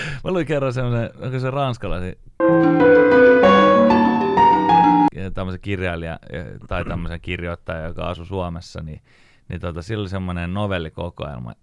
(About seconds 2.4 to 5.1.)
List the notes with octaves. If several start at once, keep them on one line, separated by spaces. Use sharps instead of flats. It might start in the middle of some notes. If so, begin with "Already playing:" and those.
Already playing: E4 C5
E3
D4
C#4 B4
A4
C4 B4
F#4
G3 C#5
D#4
A#3
F#4 A5
C#4
G4
F#3 A#5
D#4
F3 G#5
D4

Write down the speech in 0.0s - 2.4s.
Mä luin kerran semmoisen, onko se ranskalaisen eh,